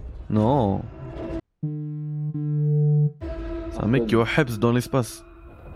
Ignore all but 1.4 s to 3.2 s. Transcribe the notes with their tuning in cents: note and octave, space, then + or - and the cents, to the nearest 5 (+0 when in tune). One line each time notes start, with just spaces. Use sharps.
D3 +40
D3 +25